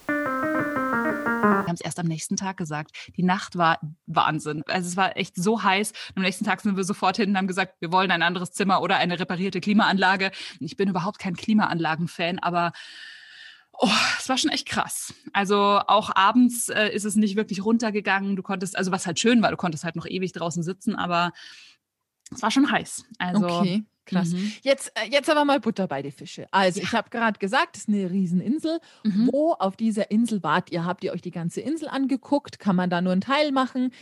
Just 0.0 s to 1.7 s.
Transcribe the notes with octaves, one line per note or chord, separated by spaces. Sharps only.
D4
C4
D#4
C4
D4
C4
A#3
D#4
D4
A#3
G#3
G3